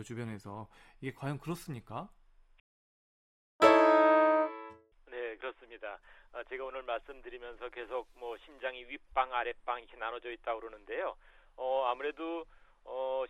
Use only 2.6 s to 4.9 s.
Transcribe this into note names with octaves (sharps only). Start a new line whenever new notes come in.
D#4 E4 A4 C#5